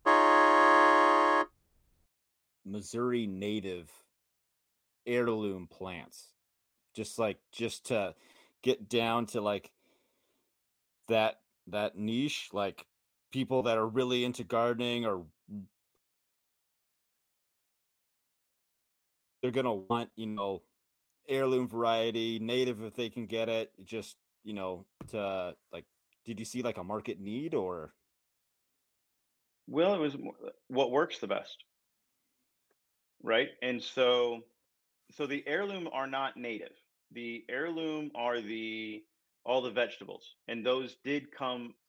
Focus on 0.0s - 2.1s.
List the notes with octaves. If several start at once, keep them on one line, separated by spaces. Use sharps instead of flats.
D#4 F4 G#4 C#5